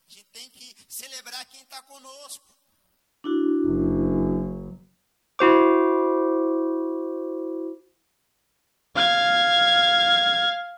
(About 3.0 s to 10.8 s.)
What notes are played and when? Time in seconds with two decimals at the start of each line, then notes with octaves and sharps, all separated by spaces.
3.24 D4 E4 F#4
3.66 F#1 F#2
5.39 E4 F#4 C5 D6
8.96 F5 G#6